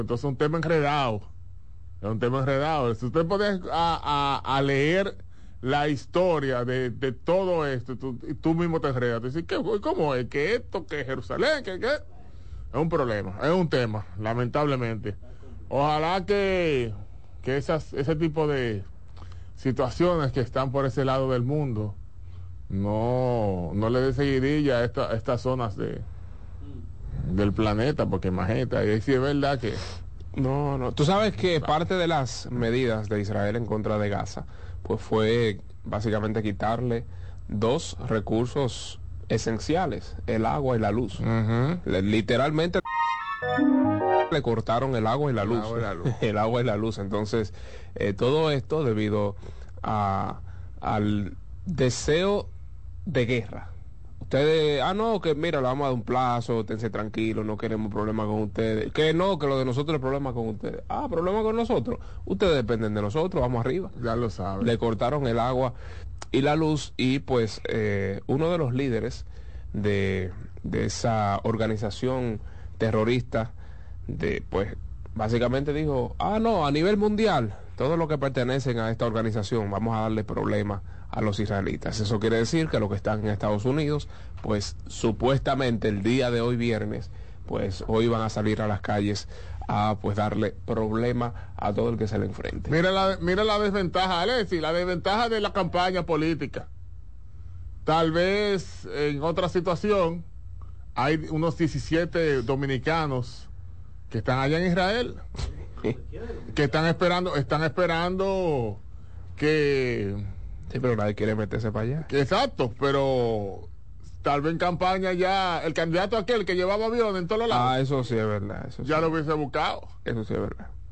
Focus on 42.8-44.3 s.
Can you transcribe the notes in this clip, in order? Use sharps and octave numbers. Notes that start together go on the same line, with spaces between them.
A#5 C6 D#6 A#6
C#6 E6 A6
G1 B4 D#5 F#5 A6
C4 D4 D#4
G#2 D#4 G#5
F#4 A#4 C#5 D#5 G5 A#5